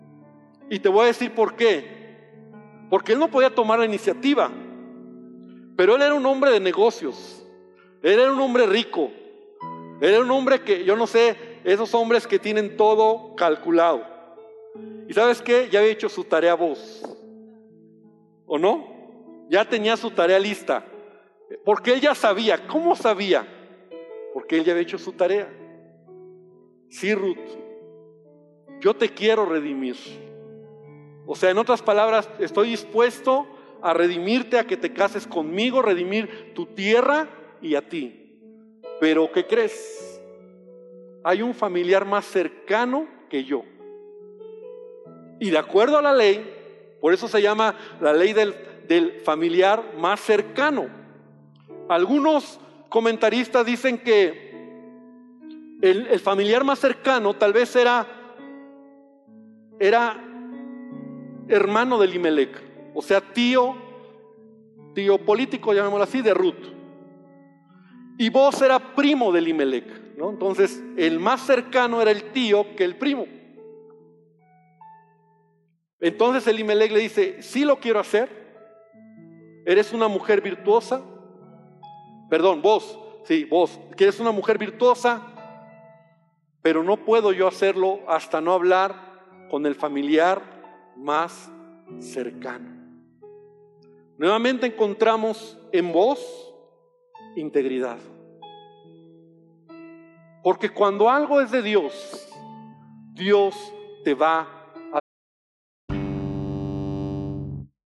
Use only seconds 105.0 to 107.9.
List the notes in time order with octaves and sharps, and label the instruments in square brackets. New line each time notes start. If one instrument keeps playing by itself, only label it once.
[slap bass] F#1 C#2 D3 [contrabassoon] G2